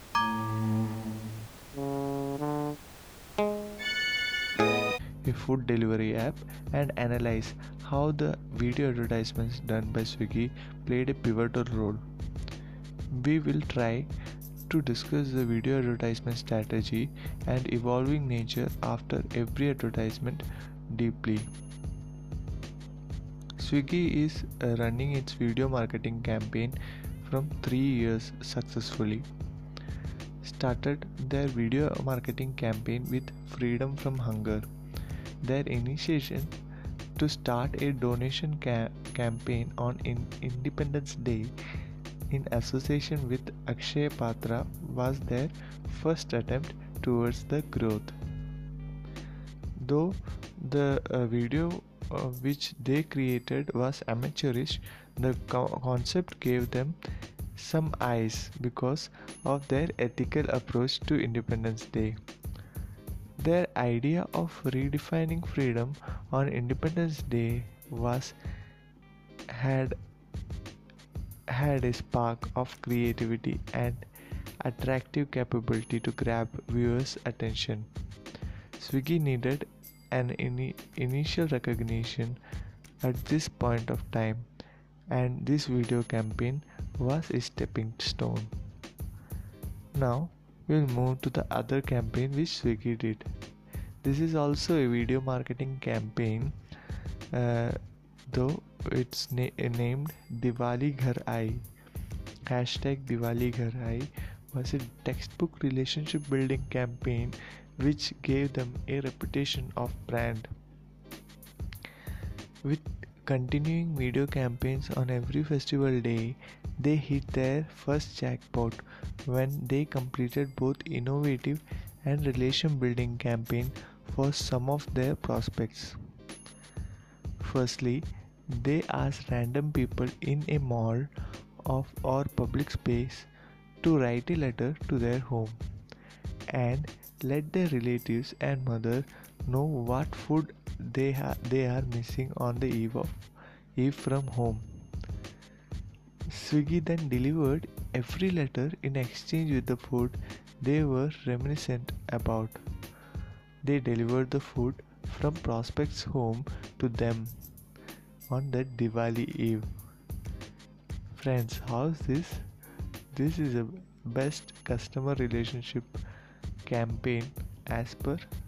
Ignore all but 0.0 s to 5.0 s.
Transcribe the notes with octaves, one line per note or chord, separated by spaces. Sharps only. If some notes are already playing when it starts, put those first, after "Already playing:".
A2 A#5 D6 G#6
C#3
D3
G#3
F#6 A6 C#7
A2 B3 G#4 D#5 D#6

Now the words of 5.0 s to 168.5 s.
a food delivery app, and analyze how the video advertisements done by Swiggy played a pivotal role. We will try to discuss the video advertisement strategy and evolving nature after every advertisement deeply. Swiggy is running its video marketing campaign from 3 years successfully started their video marketing campaign with Freedom from Hunger. Their initiation to start a donation ca- campaign on in Independence Day in association with Akshay Patra was their first attempt towards the growth. Though the uh, video uh, which they created was amateurish, the co- concept gave them some eyes because of their ethical approach to Independence Day. Their idea of redefining freedom on Independence Day was had had a spark of creativity and attractive capability to grab viewers' attention. Swiggy needed an in- initial recognition at this point of time, and this video campaign was a stepping stone. Now we'll move to the other campaign which Swiggy did. This is also a video marketing campaign, uh, though it's na- named Diwali Ghar Aayi. Hashtag Diwali Ghar Aayi was a textbook relationship building campaign which gave them a reputation of brand. With continuing video campaigns on every festival day, they hit their first jackpot when they completed both innovative and relation building campaign for some of their prospects. Firstly, they asked random people in a mall of or public space to write a letter to their home and let their relatives and mother know what food they ha- they are missing on the eve of eve from home Swiggy then delivered every letter in exchange with the food they were reminiscent about. They delivered the food from prospects' home to them on that Diwali Eve. Friends, how's this? This is a best customer relationship campaign as per